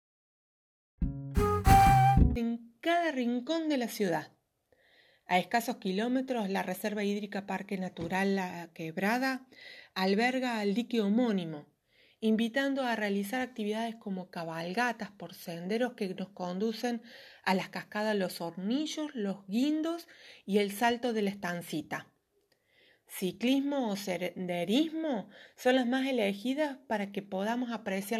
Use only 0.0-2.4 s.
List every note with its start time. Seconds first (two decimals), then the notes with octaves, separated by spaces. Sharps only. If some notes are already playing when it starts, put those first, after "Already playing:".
1.02 C#3
1.37 F#2 G#4
1.66 A1 A2 G5
1.87 C3
2.17 C#2 B3